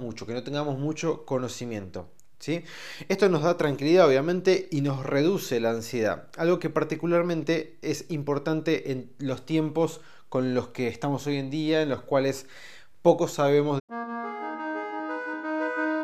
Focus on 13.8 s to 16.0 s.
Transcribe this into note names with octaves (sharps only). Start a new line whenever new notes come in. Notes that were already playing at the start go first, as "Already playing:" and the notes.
A#3
A#3
G#4
D#4
D#4
G#4
D#4
B4
D#4
D#4
B4
D#4